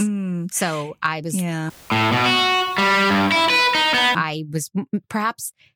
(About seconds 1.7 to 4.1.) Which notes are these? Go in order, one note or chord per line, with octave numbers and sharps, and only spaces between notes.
A2
B2
F#4
G3
G2
E4
B4
D#4
B3